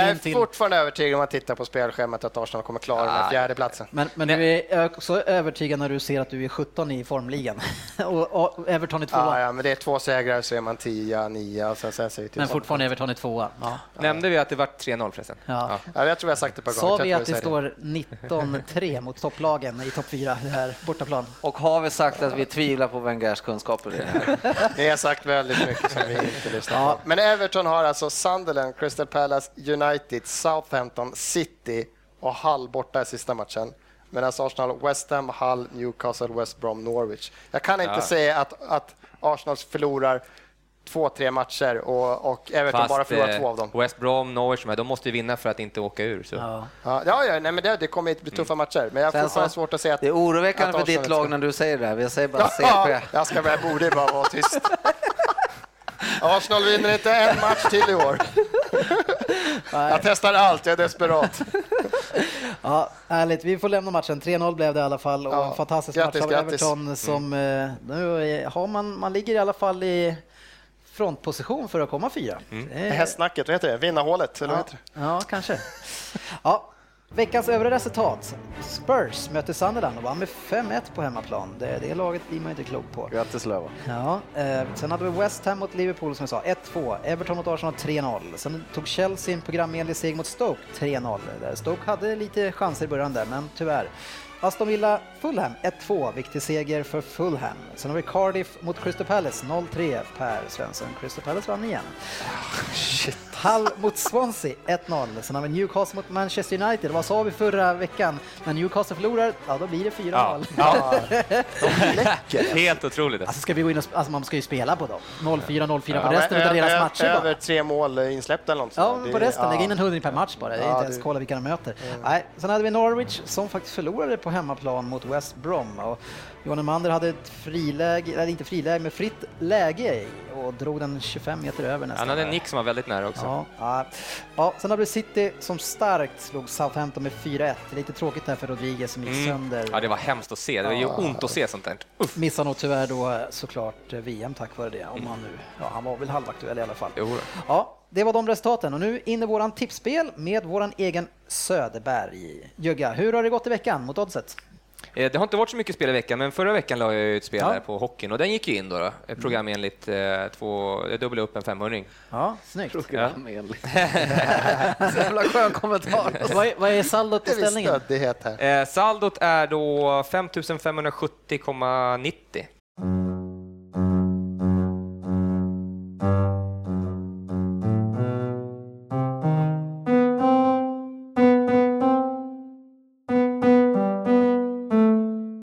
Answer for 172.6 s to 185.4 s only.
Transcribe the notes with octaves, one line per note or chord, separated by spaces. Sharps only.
F#2
F#2
F#2
F#2
G2
F#2
F#2
A2
B2
C3
D#3
B3
C4
B3
B3
C4
B3
B3
G3
B3
A3